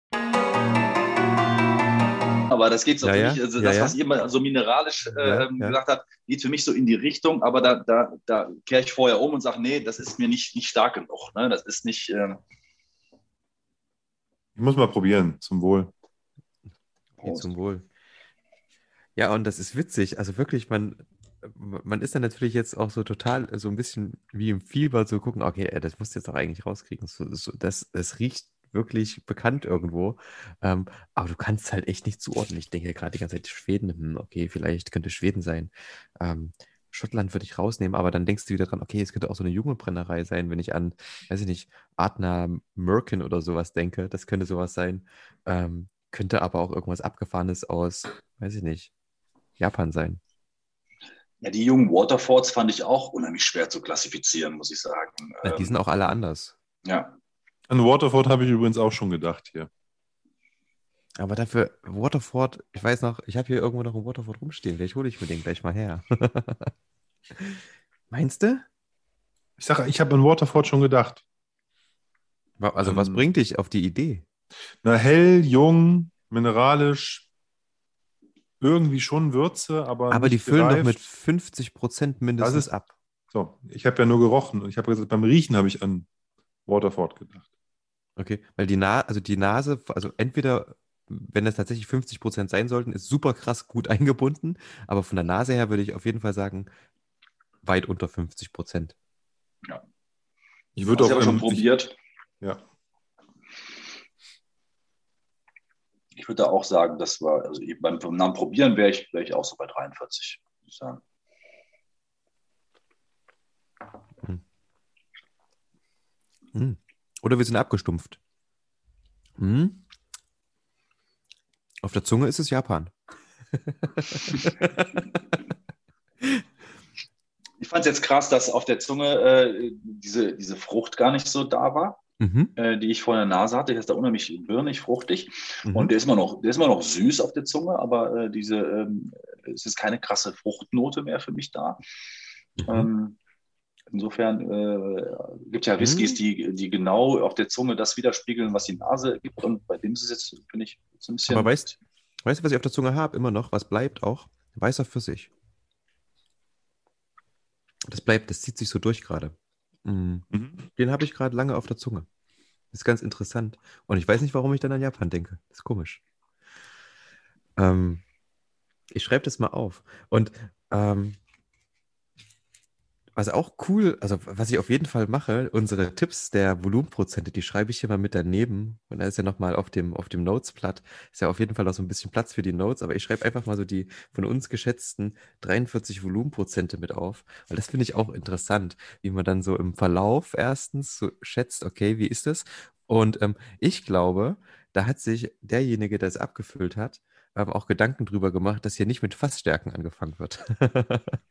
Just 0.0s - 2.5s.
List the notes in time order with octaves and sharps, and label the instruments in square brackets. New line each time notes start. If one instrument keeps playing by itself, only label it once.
[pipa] G#3 [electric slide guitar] A#3
[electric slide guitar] G3 [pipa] B3 C#4
[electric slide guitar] A#2 [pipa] C#4 D#4
[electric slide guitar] G3 [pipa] D4 E4
[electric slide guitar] G3 [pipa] D#4 F4
[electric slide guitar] A#2 [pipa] E4 F#4
[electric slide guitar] A#2 [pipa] F4 G4
[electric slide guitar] A#2 [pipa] E4 F#4
[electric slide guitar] A#2 [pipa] D4 E4
[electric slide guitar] G3 [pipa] C#4 D#4
[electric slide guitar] A#2 [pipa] C#4 D#4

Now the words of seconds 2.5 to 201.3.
aber das geht so ja, für mich, also ja, das, was ihr mal so mineralisch äh, gesagt habt, geht für mich so in die Richtung, aber da, da, da kehre ich vorher um und sage, nee, das ist mir nicht, nicht stark genug. Ne? Das ist nicht. Ähm ich muss mal probieren, zum Wohl. Okay, zum Wohl. Ja, und das ist witzig. Also wirklich, man, man ist dann natürlich jetzt auch so total so ein bisschen wie im Fieber zu gucken, okay, das musst du jetzt doch eigentlich rauskriegen. So, so, das, das riecht wirklich bekannt irgendwo. Ähm, aber du kannst halt echt nicht zuordnen. Ich denke gerade die ganze Zeit Schweden, hm, okay, vielleicht könnte Schweden sein. Ähm, Schottland würde ich rausnehmen, aber dann denkst du wieder dran, okay, es könnte auch so eine junge Brennerei sein, wenn ich an, weiß ich nicht, Adna Merkin oder sowas denke. Das könnte sowas sein. Ähm, könnte aber auch irgendwas Abgefahrenes aus, weiß ich nicht, Japan sein. Ja, die jungen Waterfords fand ich auch unheimlich schwer zu klassifizieren, muss ich sagen. Ja, die sind auch alle anders. Ja. An Waterford habe ich übrigens auch schon gedacht hier. Aber dafür, Waterford, ich weiß noch, ich habe hier irgendwo noch ein Waterford rumstehen. Vielleicht hole ich mir den gleich mal her. Meinst du? Ich sage, ich habe an Waterford schon gedacht. Also, was ähm, bringt dich auf die Idee? Na, hell, jung, mineralisch, irgendwie schon Würze, aber. Aber die füllen gereift. doch mit 50 Prozent mindestens das ist, ab. So, ich habe ja nur gerochen und ich habe gesagt, beim Riechen habe ich an Waterford gedacht. Okay, weil die, Na also die Nase, also entweder, wenn das tatsächlich 50 Prozent sein sollten, ist super krass gut eingebunden, aber von der Nase her würde ich auf jeden Fall sagen, weit unter 50 Prozent. Ja. Ich würde auch. Ich schon probiert. Ich, ja. Ich würde auch sagen, das war, also beim, beim Namen probieren wäre ich, wär ich auch so bei 43, würde ich sagen. Hm. Oder wir sind abgestumpft. Hm? Auf der Zunge ist es Japan. ich fand es jetzt krass, dass auf der Zunge äh, diese, diese Frucht gar nicht so da war, mhm. äh, die ich vor der Nase hatte. Der ist da unheimlich birnig, fruchtig. Mhm. Und der ist, immer noch, der ist immer noch süß auf der Zunge, aber äh, diese, ähm, es ist keine krasse Fruchtnote mehr für mich da. Mhm. Ähm, Insofern äh, gibt ja Whiskys, mhm. die, die genau auf der Zunge das widerspiegeln, was die Nase gibt. Und bei dem ist es jetzt, finde ich, so ein bisschen. Aber weißt, weißt du, was ich auf der Zunge habe? Immer noch, was bleibt auch? Weißer Pfirsich. Das bleibt, das zieht sich so durch gerade. Mhm. Mhm. Den habe ich gerade lange auf der Zunge. Das ist ganz interessant. Und ich weiß nicht, warum ich dann an Japan denke. Das ist komisch. Ähm, ich schreibe das mal auf. Und ähm, was auch cool, also was ich auf jeden Fall mache, unsere Tipps der Volumenprozente, die schreibe ich hier mal mit daneben. Und da ist ja nochmal auf dem, auf dem Notes-Blatt, ist ja auf jeden Fall noch so ein bisschen Platz für die Notes, aber ich schreibe einfach mal so die von uns geschätzten 43 Volumenprozente mit auf. Weil das finde ich auch interessant, wie man dann so im Verlauf erstens so schätzt, okay, wie ist das? Und ähm, ich glaube, da hat sich derjenige, der es abgefüllt hat, auch Gedanken drüber gemacht, dass hier nicht mit Fassstärken angefangen wird.